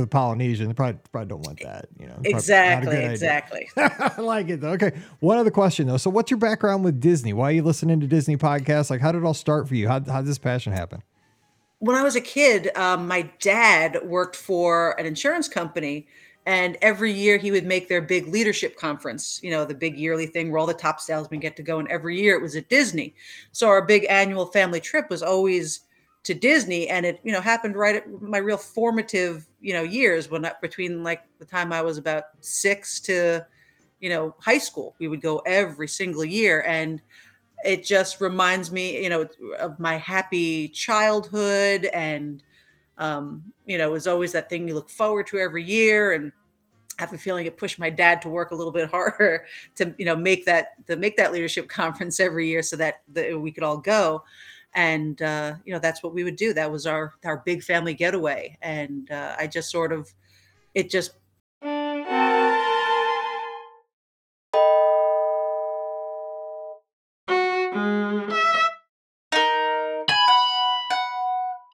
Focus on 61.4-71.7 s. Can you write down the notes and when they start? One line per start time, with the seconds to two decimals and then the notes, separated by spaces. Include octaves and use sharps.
61.63 D4
62.07 C4 F#4 A#4 B4 A5
62.50 G#5 C6
64.53 A4 D#5 G5 B5
67.28 F#4
67.72 G#3
68.32 E5
69.32 D#4 A#4
70.09 G#5 B5
70.28 F#5
70.90 F#5